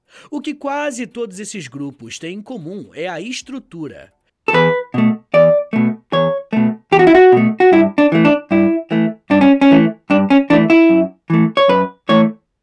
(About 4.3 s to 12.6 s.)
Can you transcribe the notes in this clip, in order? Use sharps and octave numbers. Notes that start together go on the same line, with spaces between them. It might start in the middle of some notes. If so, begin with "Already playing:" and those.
A4
E2 B4
B2 A3
E2 D5
B2 A3
E2 C#5
B2 A3
E2 G4
F#4
E4
F#4
B2 A3
F#4
G2 E4
D4
E3 A3
D4
G2 E4
E3 A3
G2 D4
C#4
C#4
E3 A3
G2 D4
C#4
E3 A3 D4
E4
F#2
E3 A3
C#5
F#2 B4
E3 A3 C#5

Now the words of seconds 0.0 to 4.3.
O que quase todos esses grupos têm em comum é a estrutura,